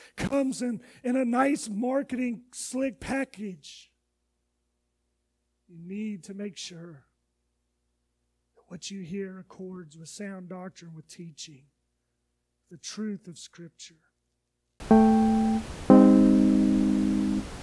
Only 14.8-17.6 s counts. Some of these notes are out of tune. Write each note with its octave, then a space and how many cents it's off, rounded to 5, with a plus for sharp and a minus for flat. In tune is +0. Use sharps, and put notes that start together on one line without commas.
A3 +0 G5 +0
G#3 -45 C4 -10 D#4 +0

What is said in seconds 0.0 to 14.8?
comes in, in a nice marketing slick package. You need to make sure that what you hear accords with sound doctrine, with teaching, the truth of Scripture.